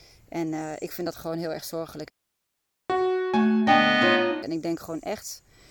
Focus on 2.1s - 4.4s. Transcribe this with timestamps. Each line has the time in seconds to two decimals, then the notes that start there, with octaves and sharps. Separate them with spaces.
2.90 F#4
3.34 A3 F#4 G#5
3.67 D2 G2 B3 D4 D#5 G5
4.01 D#4 F4 C#5